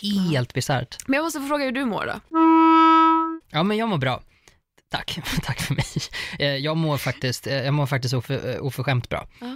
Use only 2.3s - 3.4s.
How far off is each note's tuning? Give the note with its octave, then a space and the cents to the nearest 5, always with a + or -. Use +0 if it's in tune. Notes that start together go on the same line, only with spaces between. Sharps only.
E4 -30